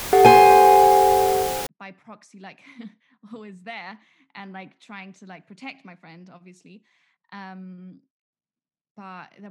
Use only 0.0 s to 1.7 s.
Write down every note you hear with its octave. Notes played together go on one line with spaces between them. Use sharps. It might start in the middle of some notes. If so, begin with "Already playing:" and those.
G4 A4 F#5
C5 G#5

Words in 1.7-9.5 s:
by proxy, like always there and like trying to like protect my friend, obviously. Um, but there